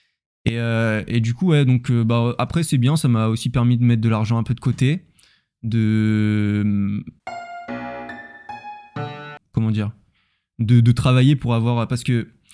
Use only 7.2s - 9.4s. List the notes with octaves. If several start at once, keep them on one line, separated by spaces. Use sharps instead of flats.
F5
B1
A6
G#5
D3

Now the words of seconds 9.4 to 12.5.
Comment dire de, de travailler pour avoir. Parce que